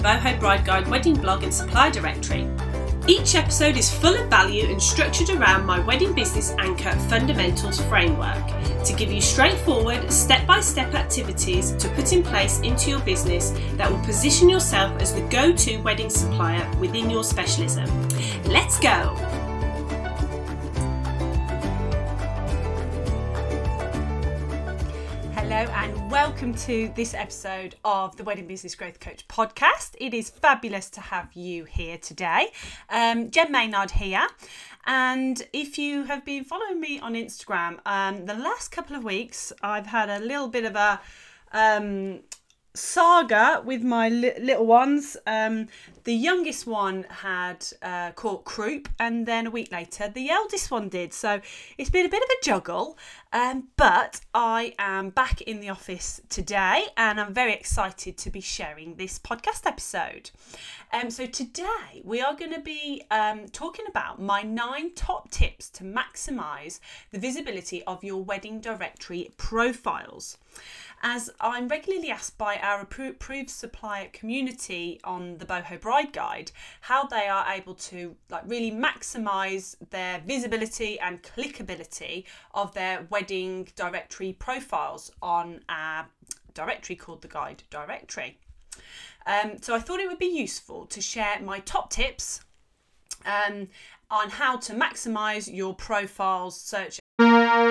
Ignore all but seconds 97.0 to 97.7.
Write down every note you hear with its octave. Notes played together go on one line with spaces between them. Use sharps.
A#3 A#4